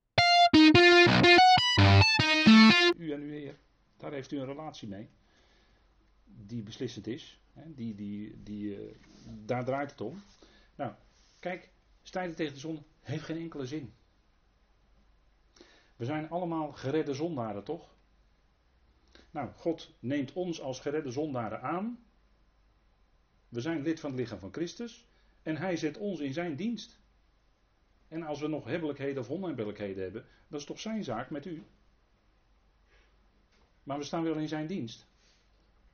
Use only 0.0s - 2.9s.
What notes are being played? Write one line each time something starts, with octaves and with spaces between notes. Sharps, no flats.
F5
D#4
F4
B1
F4
F#5
B5
G2
A5
D#4
A3
F4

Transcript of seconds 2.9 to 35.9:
U en uw Heer. Daar heeft u een relatie mee. Die beslissend is. Hè? Die, die, die, uh, daar draait het om. Nou, kijk. Strijden tegen de zon heeft geen enkele zin. We zijn allemaal geredde zondaren, toch? Nou, God neemt ons als geredde zondaren aan. We zijn lid van het lichaam van Christus. En hij zet ons in zijn dienst. En als we nog hebbelijkheden of onhebbelijkheden hebben, dat is toch zijn zaak met u. Maar we staan wel in zijn dienst.